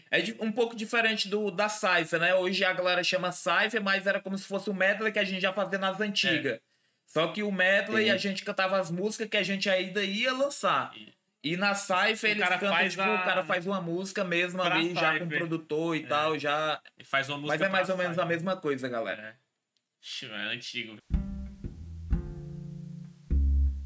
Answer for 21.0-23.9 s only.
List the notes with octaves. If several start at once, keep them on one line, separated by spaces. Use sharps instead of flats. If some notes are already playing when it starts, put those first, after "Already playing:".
C2 G3
E2
D3 F3
C#2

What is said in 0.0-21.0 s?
É de- um pouco diferente do da Cypher, né? Hoje a galera chama Cypher, mas era como se fosse o medley que a gente já fazia nas antigas. Só que o medley Sim. a gente cantava as músicas que a gente ainda ia lançar. E- E na O eles cara cantam, tipo, a- o cara faz uma música mesmo ali, já com Cypher. produtor e É. tal, já. E faz uma música Mas é mais ou menos a mesma coisa, galera. É. É antigo?